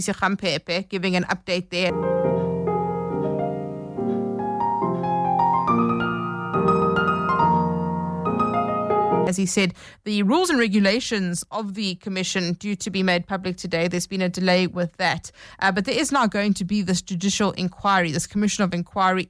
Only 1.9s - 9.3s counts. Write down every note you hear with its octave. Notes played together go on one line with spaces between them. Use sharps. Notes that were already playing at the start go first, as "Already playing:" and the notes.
Already playing: F2 D3 G3 G#4 A#4
C5
F2 C3 D#3 A#4
G#4
A#4
D3 G3 C4 A#4
D#5
F5
A#2 G3 C4
G#5
A#5
C3 F3 C4 C6
G#5
G5
A#5
C6
A#2 F3 A#3 D6
D#6
D#6
F6
F2 D#3 G3 A#3 D#6
D#6
D#6
F6
D#6
C6
F2 D#3 A#3 A#5
A#2 G#3 C4 D#6
D#6
F5
D#5
G#4
C3 F3 G#3 A#4